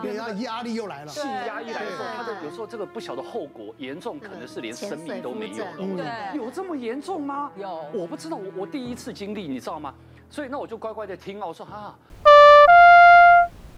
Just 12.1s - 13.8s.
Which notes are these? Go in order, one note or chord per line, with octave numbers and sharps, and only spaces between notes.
D5
F5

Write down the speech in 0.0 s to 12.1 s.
对啊，压力又来了。心理压力来的时候，他的有时候这个不晓得后果严重，可能是连生命都没有了。对。有这么严重吗？有。我不知道，我我第一次经历，你知道吗？所以那我就乖乖的听啊，我说啊，